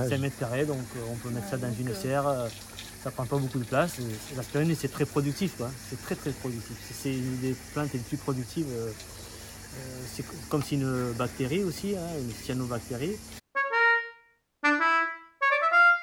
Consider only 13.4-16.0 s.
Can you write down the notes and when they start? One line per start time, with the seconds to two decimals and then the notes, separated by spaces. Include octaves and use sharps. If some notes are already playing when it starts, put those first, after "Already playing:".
13.56 C#5
13.72 A#4
14.64 D4
14.80 E4
15.42 C#5
15.51 D5
15.62 E5
15.72 F5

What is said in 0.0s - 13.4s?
Ouais, 5 mètres carrés, donc euh, on peut mettre ça dans une serre. Ça prend pas beaucoup de place. Et, et la spiruline, c'est très productif. quoi. C'est très très productif. C'est- une des plantes les plus productives. euh, euh, c'est co- comme si une bactérie aussi, hein, une cyanobactérie.